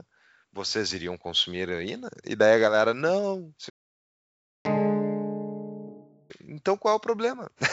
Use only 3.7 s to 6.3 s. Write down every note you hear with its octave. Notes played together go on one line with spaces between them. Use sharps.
D3 G#3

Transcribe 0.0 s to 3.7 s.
vocês iriam consumir heroína? E daí a galera, não.